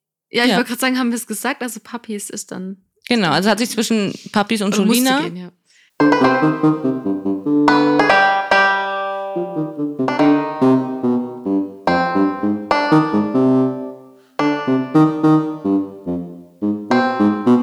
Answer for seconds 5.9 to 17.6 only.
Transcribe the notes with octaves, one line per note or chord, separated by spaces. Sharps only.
D3 C5
B4
C3
C4 C5
D#3
D#3
C3
G2
G2
D3
B3 B4
G#4
G3 G4
G3 G4
F3
D#3
D3
C3
D4
D3 D#3 D#4
C3
B2
G2
F2 C4
G2
G#2
D4
D#3
G#2
C3
D3 D4
C3
D#3
D#3
G2
F2
G#2
B2 C4
G#2
B2